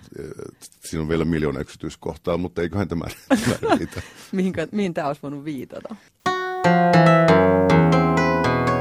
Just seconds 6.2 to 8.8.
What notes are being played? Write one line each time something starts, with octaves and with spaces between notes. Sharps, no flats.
F#4
F3
E3
E5
F#2
E2
C4
B4
B2
C#5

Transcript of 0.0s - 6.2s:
että siinä on vielä miljoona yksityiskohtaa, mutta eiköhän tämä, tämä riitä. Mihinkä, mihin tämä olisi voinut viitata?